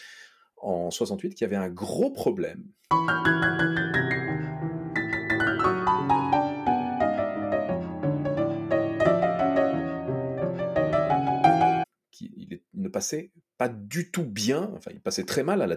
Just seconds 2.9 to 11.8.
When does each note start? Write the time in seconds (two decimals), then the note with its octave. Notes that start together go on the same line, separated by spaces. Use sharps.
2.91 E3 B5 C#6
3.08 F6 G6
3.25 E3 F#6 G#6
3.42 F#6 G#6
3.59 E3 F#6 G#6
3.77 G6 A6
3.94 C3 G#6 A#6
4.11 A#6 C7
4.28 D#2
4.62 E3
4.96 A2 A6 B6
5.13 A6 B6
5.30 A2 A6 B6
5.40 F#6
5.47 F6 G6
5.59 E6
5.64 F#3 C#6 D#6
5.87 A5 B5
5.98 C#3
6.09 G#5 A#5
6.32 D4 G5 A5
6.66 B3 F#5 G#5
7.00 G#2 D#5 F5
7.17 D5 E5
7.35 G#2
7.42 D5
7.52 C#5 D#5
7.69 F2 C#5
8.03 D3 C#5
8.25 C#5
8.37 A2 D5
8.71 A2 C#5 D#5
9.00 D#5
9.05 F3 D5 E5
9.22 D#5 F5
9.39 C#4 E5 F#5
9.56 C#5 D#5
9.74 E2
10.08 C3
10.37 D5
10.42 F3 C#5
10.59 D5
10.76 D#2 C#5 D#5
10.93 D5 E5
11.10 C#3 F#5 G#5
11.27 F#5 G#5
11.44 E3 F5 G5
11.61 F#5 G#5